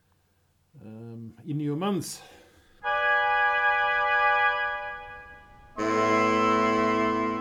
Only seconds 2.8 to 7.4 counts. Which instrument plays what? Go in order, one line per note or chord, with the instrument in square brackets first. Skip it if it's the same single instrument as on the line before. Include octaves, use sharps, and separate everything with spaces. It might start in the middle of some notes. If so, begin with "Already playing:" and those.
[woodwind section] B4 D5 G#5
[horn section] A2 B3 E4 E5 C6